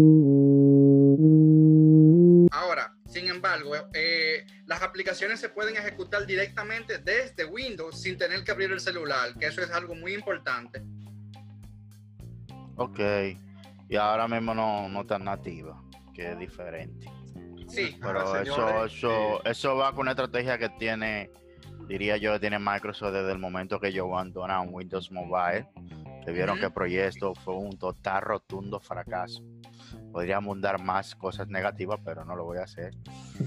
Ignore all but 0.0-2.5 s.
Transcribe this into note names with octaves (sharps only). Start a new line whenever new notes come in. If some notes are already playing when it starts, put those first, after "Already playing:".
Already playing: D#3
C#3
D#3
F3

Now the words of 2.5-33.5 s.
Ahora, sin embargo, eh, las aplicaciones se pueden ejecutar directamente desde Windows sin tener que abrir el celular, que eso es algo muy importante. Ok. Y ahora mismo no, no está nativa, que es diferente. Sí, Pero Ahora, eso, eso, eh, eso va con una estrategia que tiene, diría yo, que tiene Microsoft desde el momento que yo abandonaron Windows Mobile, que vieron que el proyecto fue un total rotundo fracaso. Podríamos dar más cosas negativas, pero no lo voy a hacer.